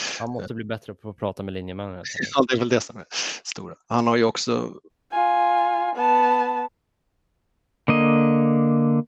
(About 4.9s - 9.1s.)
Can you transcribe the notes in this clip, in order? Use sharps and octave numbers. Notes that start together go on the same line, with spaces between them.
F4 G#5
B3 A5
D3 A#3 D#5